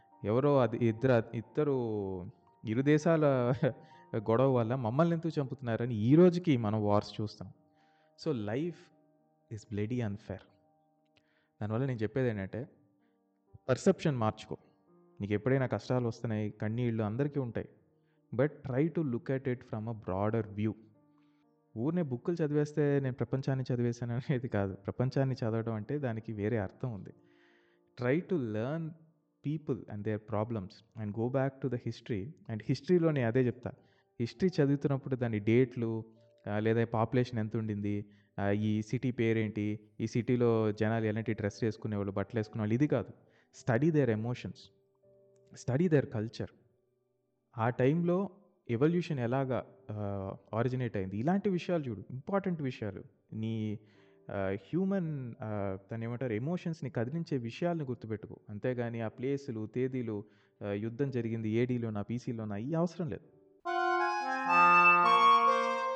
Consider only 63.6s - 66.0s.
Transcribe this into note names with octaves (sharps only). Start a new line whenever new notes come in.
F4 F#5
G#5
C4
F3 A5
A#3 C#6
C5